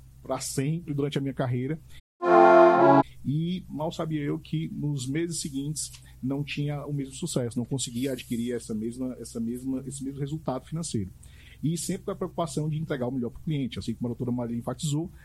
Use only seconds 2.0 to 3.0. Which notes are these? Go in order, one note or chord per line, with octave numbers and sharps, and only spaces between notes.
F3 A3 C4 F4
C#3 F#3 A3 C#4 E4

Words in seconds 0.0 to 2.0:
para sempre durante a minha carreira